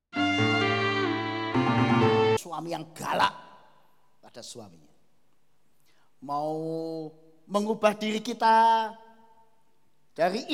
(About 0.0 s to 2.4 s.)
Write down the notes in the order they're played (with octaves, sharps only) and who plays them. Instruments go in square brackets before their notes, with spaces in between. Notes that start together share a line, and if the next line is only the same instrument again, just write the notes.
[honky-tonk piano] G2 [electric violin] F5
[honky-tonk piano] A2
[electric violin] G4
E4
[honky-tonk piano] C3 [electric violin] F4
[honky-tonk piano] A#2
C3
A#2
[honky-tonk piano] A2 [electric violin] A4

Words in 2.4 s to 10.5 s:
suami yang galak pada suaminya. Mau mengubah diri kita dari